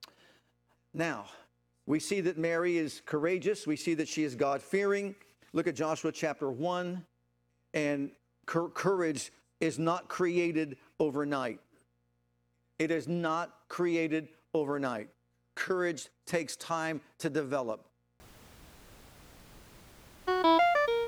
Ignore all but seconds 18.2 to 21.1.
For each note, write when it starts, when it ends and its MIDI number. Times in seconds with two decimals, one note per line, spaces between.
20.28 20.41 66
20.44 20.59 64
20.59 20.71 77
20.75 20.88 74
20.88 21.05 70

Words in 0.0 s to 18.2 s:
Now, we see that Mary is courageous. We see that she is God fearing. Look at Joshua chapter 1. And courage is not created overnight. It is not created overnight. Courage takes time to develop.